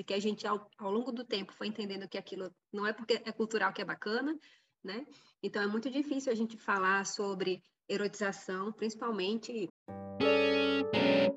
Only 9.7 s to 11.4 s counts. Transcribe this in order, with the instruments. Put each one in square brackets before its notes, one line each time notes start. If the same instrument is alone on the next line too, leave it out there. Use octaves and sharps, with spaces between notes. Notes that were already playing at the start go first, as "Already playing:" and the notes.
[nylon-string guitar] G2
[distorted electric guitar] C#4 [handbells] G#4 A4 D5
[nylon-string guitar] F#3 B3 C#4 [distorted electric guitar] G#3 D4